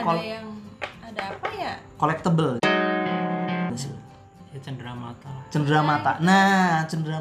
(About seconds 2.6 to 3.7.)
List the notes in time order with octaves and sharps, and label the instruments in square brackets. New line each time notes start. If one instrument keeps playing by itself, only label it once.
[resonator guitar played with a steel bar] F#3 G#3 [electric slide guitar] D#4
[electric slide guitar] F3
F3